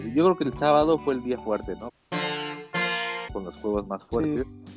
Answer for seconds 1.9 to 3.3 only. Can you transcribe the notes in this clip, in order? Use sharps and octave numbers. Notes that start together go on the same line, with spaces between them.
D3 F3
F3 A#3 F4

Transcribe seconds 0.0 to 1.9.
Yo creo que el sábado fue el día fuerte, ¿no?